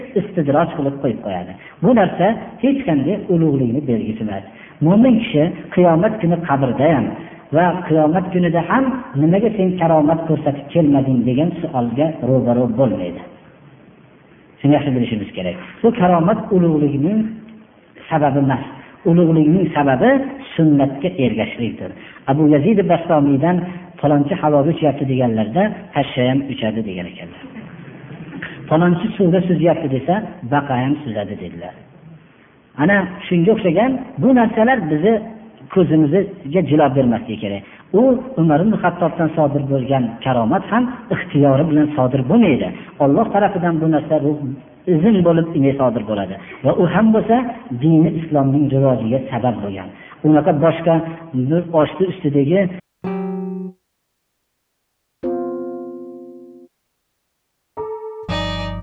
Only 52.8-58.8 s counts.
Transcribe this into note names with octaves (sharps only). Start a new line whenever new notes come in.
F#3 G4
B3 C4 F4 C5
A4 A#5 D6
G1 G2 F3 D#4 D5 G#5 D6 D#6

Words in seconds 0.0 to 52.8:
istidroj qilib qo'yib qo'yadi. Bu narsa hech qanday ulug'likni belgisi emas. Mo'min kishi qiyomat kuni qabrda ham va qiyomat kunida ham nimaga sen karomat ko'rsatib kelmading degan savolga ro'baro bo'lmaydi. Shuni yaxshi bilishimiz kerak. Bu karomat ulug'likning sababi emas. Ulug'likning sababi sunnatga ergashishlikdir. Abu yazid bastomiydan falonchi havoga uchyapti deganlarda pashsha ham uchadi degan ekanlar. Falonchi suvda suzyapti desa baqa ham suzadi dedilar. Ana shunga o'xshagan bu narsalar bizni ko'zimizga jilob bermasligi kerak. U umar ibn hattobdan sodir bo'lgan karomat ham ixtiyori bilan sodir bo'lmaydi. Olloh tarafidan bu narsa izn bo'lib sodir bo'ladi va u ham bo'lsa dini islomning rivojiga sabab bo'lgan. Unaqa boshqa bir osti ustidagi